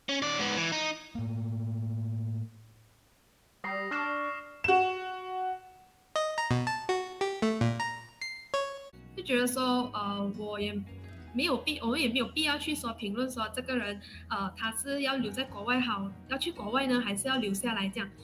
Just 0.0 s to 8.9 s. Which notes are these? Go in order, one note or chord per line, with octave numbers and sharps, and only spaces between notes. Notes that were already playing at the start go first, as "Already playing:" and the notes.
C#4
D#3 D5
G#2 B3
E3
D#4
A2 A#3
G3 D#6 A#6 C7
D4 C#6 F6 C7 E7
F#4 E7
D#5
A#5
B2
A5
F#4
G4
A3
A#2
A#5
C7
C#5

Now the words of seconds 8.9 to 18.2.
就觉得说呃，我也。没有必，我们也没有必要去说评论说这个人，呃，他是要留在国外好，要去国外呢，还是要留下来这样？